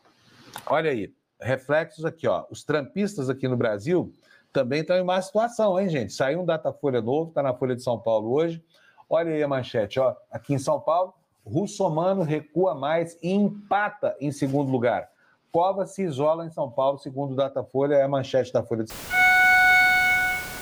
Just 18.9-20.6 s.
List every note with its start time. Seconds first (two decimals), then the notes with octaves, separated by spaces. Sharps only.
19.12 F#5